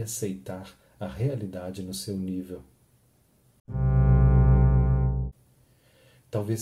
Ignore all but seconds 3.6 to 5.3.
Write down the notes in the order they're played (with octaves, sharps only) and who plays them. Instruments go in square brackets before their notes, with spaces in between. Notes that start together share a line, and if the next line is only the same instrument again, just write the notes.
[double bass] B1 C3